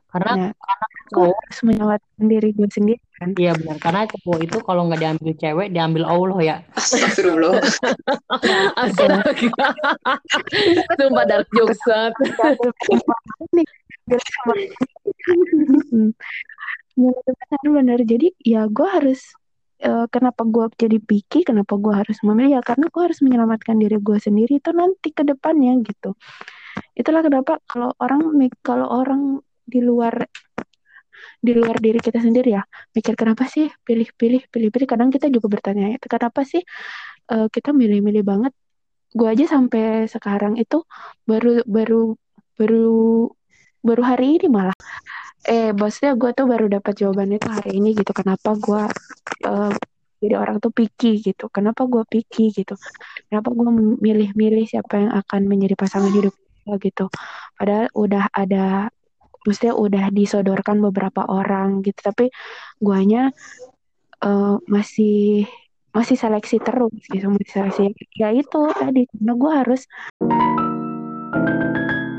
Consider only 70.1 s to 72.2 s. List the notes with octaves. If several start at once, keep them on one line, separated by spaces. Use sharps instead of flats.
D#3 F#3 A#3
A#5
B5
E6
C3 E3 A3 C4 D#4 F6
G6
G6
G#6
G#6